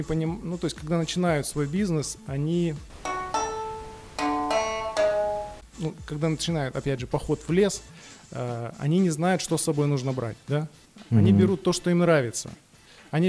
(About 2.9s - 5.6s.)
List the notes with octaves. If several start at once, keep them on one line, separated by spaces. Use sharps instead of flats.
F#4
A4
D3
A3
G#3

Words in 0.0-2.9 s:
понимают, ну то есть когда начинают свой бизнес, они,